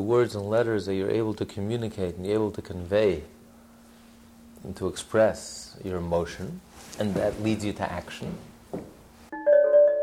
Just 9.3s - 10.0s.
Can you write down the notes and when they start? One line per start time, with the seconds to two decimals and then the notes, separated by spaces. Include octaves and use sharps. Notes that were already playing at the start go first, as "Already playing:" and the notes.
9.32 D#4
9.46 D5
9.52 C#5 D#5
9.62 F#4 A4 C5
9.73 D5
9.87 D#5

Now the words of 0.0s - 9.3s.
words and letters that you're able to communicate and you're able to convey and to express your emotion, and that leads you to action.